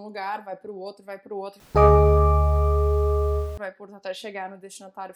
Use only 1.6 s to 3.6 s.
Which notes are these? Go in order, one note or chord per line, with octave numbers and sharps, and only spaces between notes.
D2 G#4 D#5 D6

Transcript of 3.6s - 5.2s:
vai por até chegar no destinatário